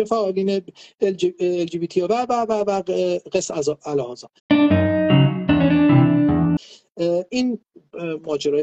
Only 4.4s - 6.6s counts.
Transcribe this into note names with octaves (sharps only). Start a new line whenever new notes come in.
D4
F#2 D#4
C#3 F#3
E2 D4
C#4
D4
C3 E3
E2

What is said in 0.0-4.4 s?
فعالین ال جی بی تی و و و و قص از